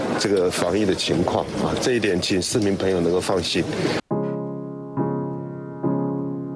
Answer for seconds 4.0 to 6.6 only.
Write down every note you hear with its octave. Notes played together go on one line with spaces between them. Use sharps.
C#3 F3 G#3 C#4
C#3 F3 G#3 C#4
C#3 F3 G#3 C#4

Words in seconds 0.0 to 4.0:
这个防疫的情况啊，这一点请市民朋友能够放心。